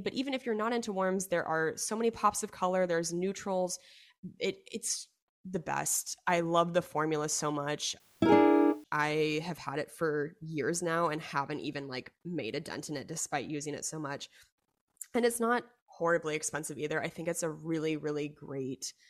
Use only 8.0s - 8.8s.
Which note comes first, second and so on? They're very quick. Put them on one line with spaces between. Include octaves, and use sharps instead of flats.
E4 A#4 G#4 D4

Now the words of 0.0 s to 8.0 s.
But even if you're not into warms, there are so many pops of color. There's neutrals. It it's the best. I love the formula so much.